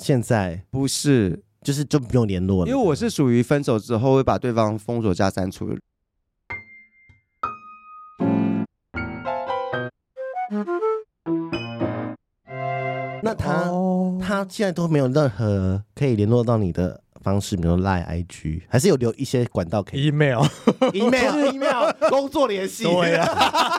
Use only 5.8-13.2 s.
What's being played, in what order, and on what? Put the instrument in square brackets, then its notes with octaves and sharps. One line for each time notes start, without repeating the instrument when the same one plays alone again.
[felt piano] C7
D#6
[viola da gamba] A2 [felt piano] F3 G3 C#4
[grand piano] E1 A2 F6 C#7
C5 E5 F5 G#5 A5
B4 C5 G5 B5
B2 D#5 G6
[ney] C5
F#5
G#3
F4
A4
[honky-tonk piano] E3 E4
A#2 D#7 F#7
G#1 A#2 D#5
[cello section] C3 G4 C5 E5 F5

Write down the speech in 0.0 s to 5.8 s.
现在？不是。就是就不用联络了，因为我是属于分手之后会把对方封锁加删除的人。